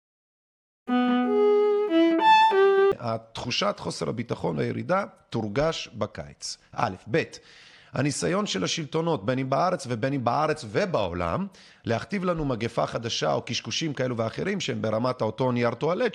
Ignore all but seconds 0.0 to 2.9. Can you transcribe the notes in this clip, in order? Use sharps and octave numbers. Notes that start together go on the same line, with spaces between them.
B3
G#4
E4
A5
G4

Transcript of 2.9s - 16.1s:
התחושת חוסר הביטחון והירידה תורגש בקיץ. א', ב', הניסיון של השלטונות, בין אם בארץ ובין אם בארץ ובעולם, להכתיב לנו מגפה חדשה או קשקושים כאלו ואחרים שהם ברמת אותו נייר טואלט